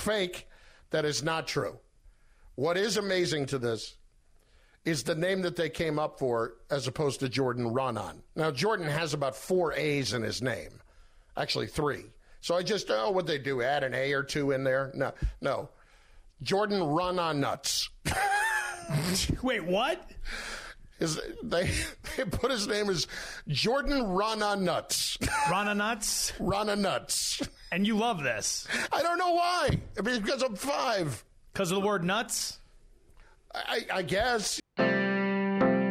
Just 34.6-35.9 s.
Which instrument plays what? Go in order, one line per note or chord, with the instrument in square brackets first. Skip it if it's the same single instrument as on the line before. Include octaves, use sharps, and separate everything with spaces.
[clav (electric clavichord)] C3 F3 A3 C4 [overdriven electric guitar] G3
[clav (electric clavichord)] C3 F3 A3 C4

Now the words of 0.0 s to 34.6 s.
fake. That is not true. What is amazing to this is the name that they came up for as opposed to Jordan Raanan. Now, Jordan has about four A's in his name, actually three. So I just, oh, what they do, add an A or two in there? No, no. Jordan Ronan Nuts. Wait, what? His, they, they put his name as Jordan Rana Nuts. Rana nuts? Rana Nuts. And you love this I don't know why. I mean, because I'm five. because of the word nuts? I, I guess,